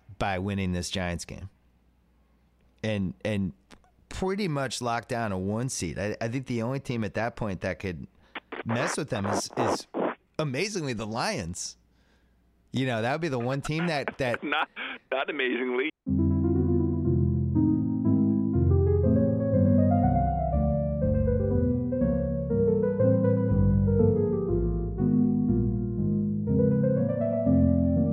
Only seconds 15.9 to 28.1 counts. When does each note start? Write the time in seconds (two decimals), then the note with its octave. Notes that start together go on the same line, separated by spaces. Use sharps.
16.06 F2 D3 G3 C4
16.18 E4
16.31 E4
16.43 F4
16.55 F2 D3 G3 B3 F#4
16.68 F4
16.80 E4
16.93 E4
17.04 F2 C3 E3 G#3 F4
17.54 A2 E3 A3 C4 D#4
18.04 G#2 D#3 G#3 C4 E4
18.53 F2 C3 D#3 F4
18.70 G4
18.86 G#4
19.03 A2 E3 A3 C4 C5
19.16 C#5
19.40 C#5
19.52 G2 D#3 G3 B3 C5
19.65 C#5
19.78 D#5
19.91 F5
20.02 C2 C3 D#3 F#3 F#5
20.15 F5
20.27 F5
20.39 E5
20.52 D2 D3 F3 A3 D5
21.01 G#1 G2 D3 F#3 A3 C5
21.14 C5
21.27 B4
21.39 G4
21.50 E2 B2 F#3 B3 B4
21.92 C5
22.00 C#2 C#3 F3 A#3 C#5
22.50 G#2 E3 G3 A#3 A#4
22.67 A4
22.83 B4
22.99 A2 E3 G3 C4 C5
23.24 B4
23.37 B4
23.49 A1 G2 D3 G3 B4
23.87 A#4
23.98 G#2 F3 A#3 A4
24.15 G#4
24.32 G4
24.48 A1 G#2 E3 F4
24.98 G#2 D#3 G#3 B3 F#4
25.48 A#1 A#2 G3 A#3 F4
25.98 G#2 D#3 G#3
26.46 E2 C#3 F3 G#3 C4 A#4
26.58 B4
26.71 B4
26.83 C5
26.96 A2 F#3 A#3 C#5
27.09 D5
27.21 E5
27.33 E5
27.46 F2 C3 F3 A3 C4 D5
27.96 D#3 F#3 A#3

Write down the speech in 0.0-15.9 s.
by winning this Giants game, and and pretty much lock down a one seed. I, I think the only team at that point that could mess with them is is amazingly the Lions. You know, that would be the one team that that not not amazingly.